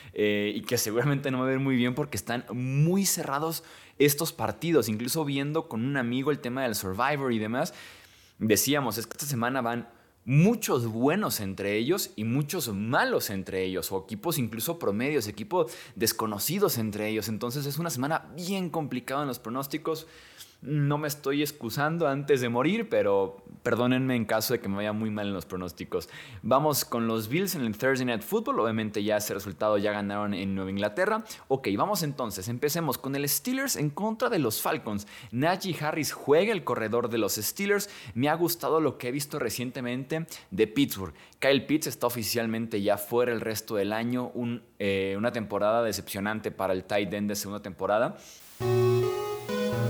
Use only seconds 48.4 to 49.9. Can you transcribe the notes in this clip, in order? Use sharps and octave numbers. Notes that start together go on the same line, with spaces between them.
A#2 F#4
G#4
G#3 B4
A#2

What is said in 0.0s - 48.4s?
eh, y que seguramente no va a ver muy bien porque están muy cerrados estos partidos, incluso viendo con un amigo el tema del Survivor y demás decíamos, es que esta semana van muchos buenos entre ellos y muchos malos entre ellos, o equipos incluso promedios, equipos desconocidos entre ellos. Entonces es una semana bien complicada en los pronósticos. No me estoy excusando antes de morir, pero perdónenme en caso de que me vaya muy mal en los pronósticos. Vamos con los Bills en el Thursday Night Football. Obviamente ya ese resultado ya ganaron en Nueva Inglaterra. Ok, vamos entonces. Empecemos con el Steelers en contra de los Falcons. Najee Harris juega el corredor de los Steelers. Me ha gustado lo que he visto recientemente de Pittsburgh. Kyle Pitts está oficialmente ya fuera el resto del año. Eh, una temporada decepcionante para el tight end de segunda temporada.